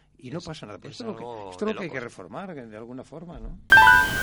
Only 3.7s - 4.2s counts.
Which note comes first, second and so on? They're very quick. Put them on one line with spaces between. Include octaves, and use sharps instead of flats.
G6 A5 B5 F#6